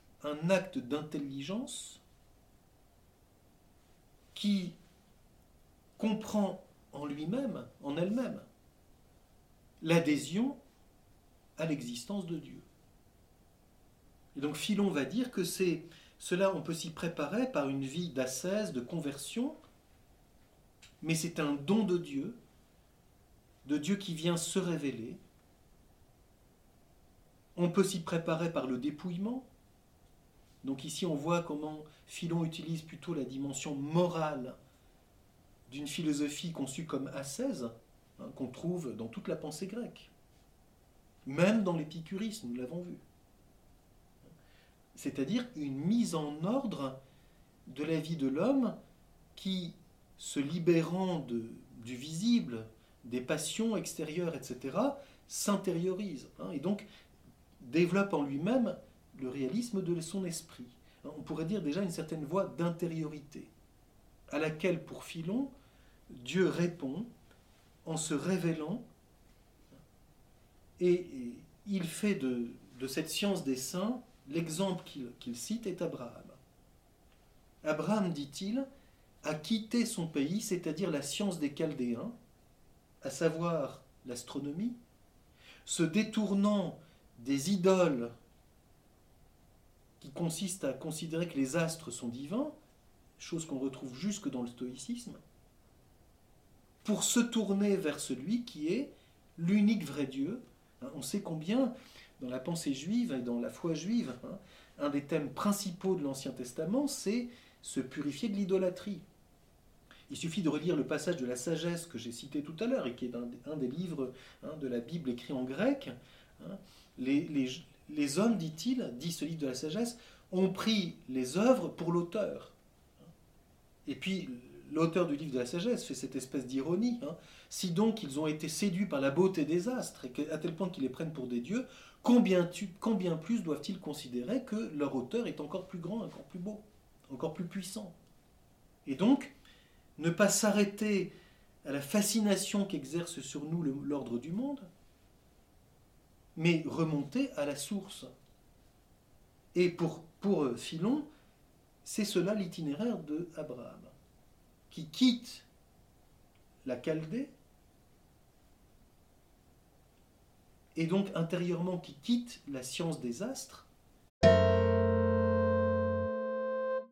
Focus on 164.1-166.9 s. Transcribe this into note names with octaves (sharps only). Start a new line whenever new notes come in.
F#2 A3 A#4 C5 E5